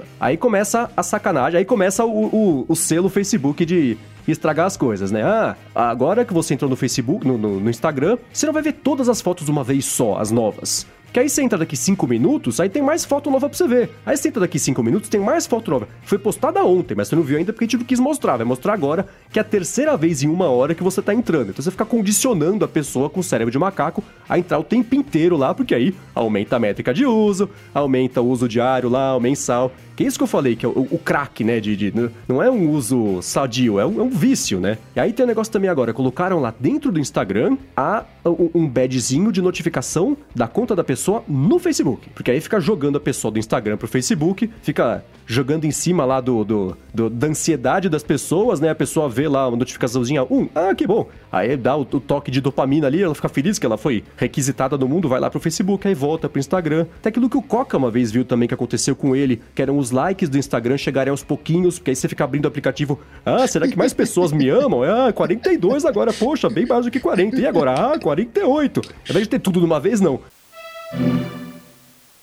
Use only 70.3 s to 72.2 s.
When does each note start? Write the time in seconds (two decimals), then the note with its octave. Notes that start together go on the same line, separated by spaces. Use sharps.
70.51 E5
70.90 E2 C3 F3 B3 D5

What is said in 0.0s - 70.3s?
Aí começa a sacanagem, aí começa o, o, o selo Facebook de estragar as coisas, né? Ah, agora que você entrou no Facebook, no, no, no Instagram, você não vai ver todas as fotos de uma vez só, as novas. Que aí você entra daqui 5 minutos, aí tem mais foto nova pra você ver. Aí você entra daqui 5 minutos, tem mais foto nova. Foi postada ontem, mas você não viu ainda porque a gente quis mostrar. Vai mostrar agora que é a terceira vez em uma hora que você tá entrando. Então você fica condicionando a pessoa com cérebro de macaco a entrar o tempo inteiro lá, porque aí aumenta a métrica de uso, aumenta o uso diário lá, o mensal. Que é isso que eu falei, que é o, o crack, né? De, de, não é um uso sadio, é um, é um vício, né? E aí tem um negócio também agora, colocaram lá dentro do Instagram a, um, um badgezinho de notificação da conta da pessoa no Facebook. Porque aí fica jogando a pessoa do Instagram pro Facebook, fica jogando em cima lá do, do, do, da ansiedade das pessoas, né? A pessoa vê lá uma notificaçãozinha, um, ah, que bom. Aí dá o, o, toque de dopamina ali, ela fica feliz que ela foi requisitada no mundo, vai lá pro Facebook, aí volta pro Instagram. Até aquilo que o Coca uma vez viu também que aconteceu com ele, que eram os likes do Instagram chegarem aos pouquinhos, porque aí você fica abrindo o aplicativo, ah, será que mais pessoas me amam? Ah, 42 agora, poxa, bem mais do que 40. E agora? Ah, 48. Ao invés de ter tudo de uma vez, não.